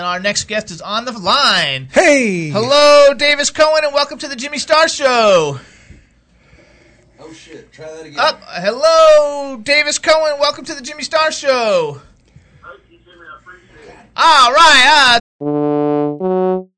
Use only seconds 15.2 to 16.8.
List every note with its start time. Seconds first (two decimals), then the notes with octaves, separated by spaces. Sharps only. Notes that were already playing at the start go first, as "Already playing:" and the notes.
15.42 D3
16.20 F#3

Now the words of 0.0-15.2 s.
And our next guest is on the line. Hey! Hello, Davis Coen, and welcome to the Jimmy Star Show. Oh shit! Try that again. Up, hello, Davis Coen. Welcome to the Jimmy Star Show. All right.